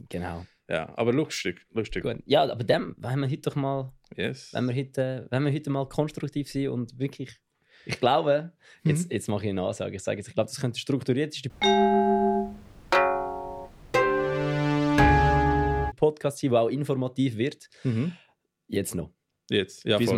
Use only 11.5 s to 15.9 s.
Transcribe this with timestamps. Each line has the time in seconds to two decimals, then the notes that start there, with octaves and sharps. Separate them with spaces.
11.62 G#3 G4 F5
12.92 C#3 F#3
13.94 D3 D4 G4 C5
14.98 G1 C#2 C#3 G#5 G#6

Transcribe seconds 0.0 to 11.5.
Genau. Ja, aber lustig, lustig. Gut. Ja, aber dem, wenn wir heute doch mal Yes. wenn wir heute, wenn wir heute mal konstruktiv sind und wirklich, ich glaube, jetzt, jetzt mache ich eine Ansage, ich sage jetzt, ich glaube, das könnte der strukturierteste